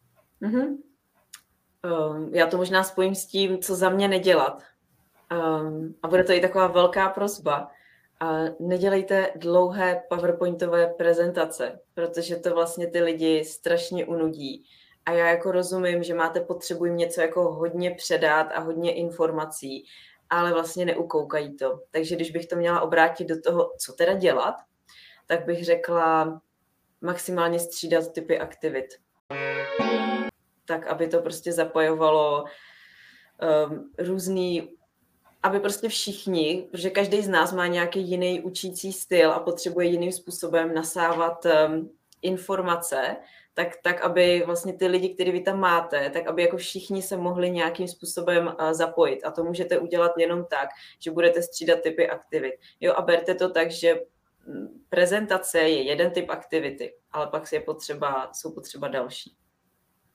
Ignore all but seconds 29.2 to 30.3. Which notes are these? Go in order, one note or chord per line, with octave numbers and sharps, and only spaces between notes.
C#3 A#4 C#5
A3 A#3 C#4 F#4 C5 G5